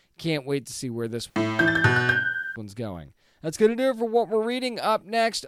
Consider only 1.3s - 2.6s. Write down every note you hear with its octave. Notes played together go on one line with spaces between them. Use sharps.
A2
E3 G6
A6
G6
B2 F#6
F#6
G6